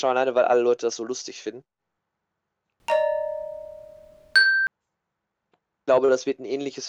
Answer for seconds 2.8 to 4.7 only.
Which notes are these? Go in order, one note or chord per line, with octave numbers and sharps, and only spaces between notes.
D5 D#5 A#5
G6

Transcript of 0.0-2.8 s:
schon alleine, weil alle Leute das so lustig finden.